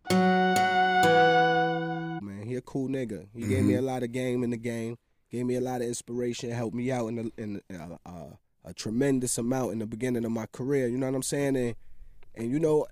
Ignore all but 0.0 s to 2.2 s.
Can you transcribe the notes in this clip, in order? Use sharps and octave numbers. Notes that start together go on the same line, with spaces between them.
F#3 F#5
F#3
E3